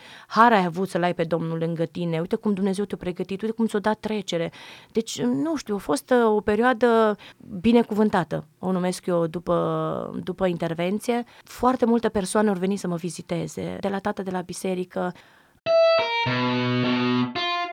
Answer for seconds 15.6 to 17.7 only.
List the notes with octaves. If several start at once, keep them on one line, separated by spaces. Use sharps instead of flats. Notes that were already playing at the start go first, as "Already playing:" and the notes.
E5
A#4
B2
B2
F4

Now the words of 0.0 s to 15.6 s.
har ai avut să-L ai pe Domnul lângă tine, uite cum Dumnezeu te-a pregătit, uite cum ți-a dat trecere. Deci, nu știu, a fost uh, o perioadă binecuvântată, o numesc eu după, după intervenție. Foarte multe persoane au venit să mă viziteze, de la tată de la biserică, Uh,